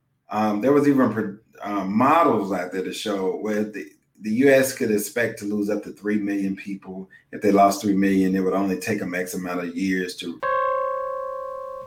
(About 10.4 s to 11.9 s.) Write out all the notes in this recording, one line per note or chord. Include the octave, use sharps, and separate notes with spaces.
C5 C#5